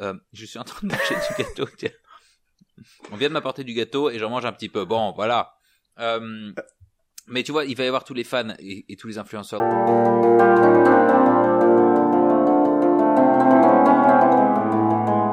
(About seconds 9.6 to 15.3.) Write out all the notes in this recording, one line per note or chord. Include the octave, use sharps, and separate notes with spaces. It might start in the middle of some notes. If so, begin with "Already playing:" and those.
Already playing: A#2 G4 A4
G3
A#2
G3
A#2
G3 F4 G4
A#2
C#4 D#4
G3
C4 D4
A#2
G3 C4
A#2
G3
A#2
D3
D3
F3
A3
D3
D3
F3
A3
C3 C4
C3
C4
E3
B3 C#4
G#3
C3 B3 C#4
C3
C4
E3
B3
G#3
A2
A2
E3
G#3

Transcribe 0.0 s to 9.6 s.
euh, je suis en train de manger du gâteau. tiens. On vient de m'apporter du gâteau et j'en mange un petit peu. Bon, voilà. Euh, mais tu vois, il va y avoir tous les fans et, et tous les influenceurs